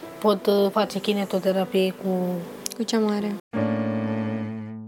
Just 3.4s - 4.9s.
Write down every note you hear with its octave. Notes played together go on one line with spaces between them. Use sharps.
A2 A#3 C#4 D4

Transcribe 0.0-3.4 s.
pot uh, face kinetoterapie cu... Cu cea mare?